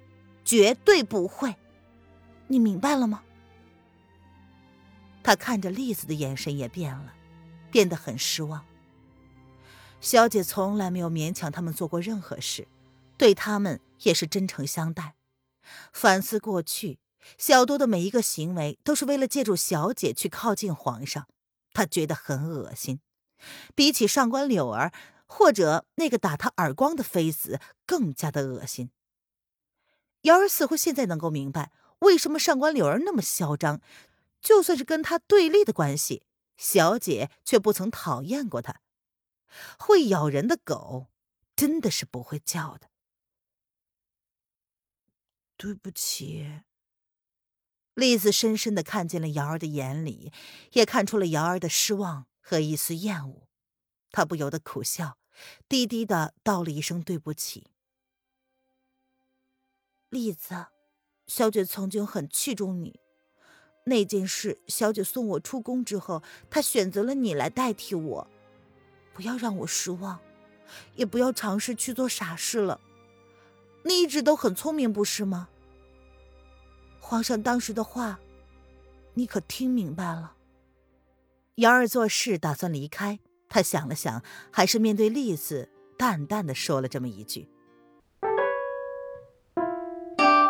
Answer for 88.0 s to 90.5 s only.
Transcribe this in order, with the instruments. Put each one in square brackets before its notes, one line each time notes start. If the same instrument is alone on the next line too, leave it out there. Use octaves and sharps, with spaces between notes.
[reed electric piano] G4 A4
B4 C#5 G#6
E4 F4
[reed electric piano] D4 E5 [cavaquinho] G4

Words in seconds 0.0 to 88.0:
绝对不会。你明白了吗？他看着栗子的眼神也变了，变得很失望。小姐从来没有勉强他们做过任何事，对他们也是真诚相待。反思过去，小多的每一个行为都是为了借助小姐去靠近皇上。他觉得很恶心，比起上官柳儿或者那个打他耳光的妃子更加的恶心。瑶儿似乎现在能够明白，为什么上官柳儿那么嚣张，就算是跟他对立的关系，小姐却不曾讨厌过他。会咬人的狗，真的是不会叫的。对不起。栗子深深的看见了瑶儿的眼里，也看出了瑶儿的失望和一丝厌恶，他不由得苦笑，低低的道了一声对不起。栗子，小姐曾经很器重你，那件事，小姐送我出宫之后，她选择了你来代替我，不要让我失望，也不要尝试去做傻事了。你一直都很聪明，不是吗？皇上当时的话，你可听明白了？瑶儿做事打算离开，他想了想，还是面对栗子，淡淡的说了这么一句，